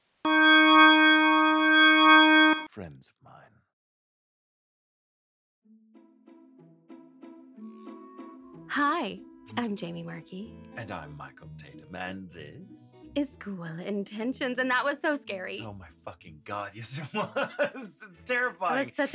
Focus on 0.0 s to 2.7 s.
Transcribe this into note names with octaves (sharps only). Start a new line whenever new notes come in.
D#4 C#6